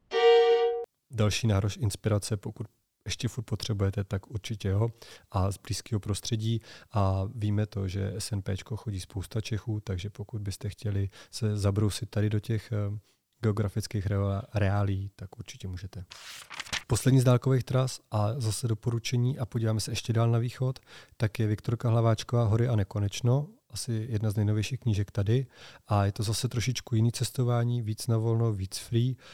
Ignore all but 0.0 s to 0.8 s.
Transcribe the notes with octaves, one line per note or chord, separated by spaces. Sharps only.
G4 A#4 F#5